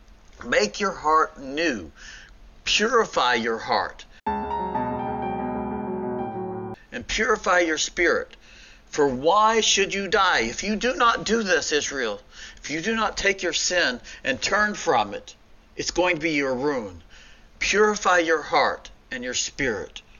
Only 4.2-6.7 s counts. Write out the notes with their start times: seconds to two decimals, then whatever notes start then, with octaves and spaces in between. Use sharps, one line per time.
4.26 C#2 A5
4.43 C#2
4.50 A#5
4.59 F#3
4.74 B2 A5
4.91 C#2
4.99 G5
5.07 C#2
5.22 F#3 G5
5.39 B2
5.54 C#2
5.71 C#2
5.87 F#3
6.03 B2
6.19 A2 G5
6.34 F#3
6.51 A2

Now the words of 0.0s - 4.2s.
Make your heart new. Purify your heart